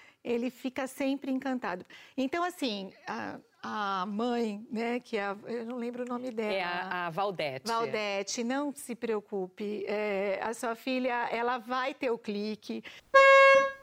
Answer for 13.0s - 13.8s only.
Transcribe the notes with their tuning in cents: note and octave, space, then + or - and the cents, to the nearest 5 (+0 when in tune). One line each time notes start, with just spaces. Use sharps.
C#5 -30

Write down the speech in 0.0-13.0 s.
ele fica sempre encantado. Então, assim, a, a mãe, né, que é a, eu não lembro o nome dela. É a, a Valdete. Valdete, não se preocupe. É, a sua filha, ela vai ter o clique.